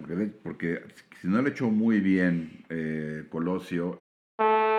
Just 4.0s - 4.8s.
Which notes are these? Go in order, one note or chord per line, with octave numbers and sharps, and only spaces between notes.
A3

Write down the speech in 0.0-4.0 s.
porque, porque si no le echó muy bien eh, Colosio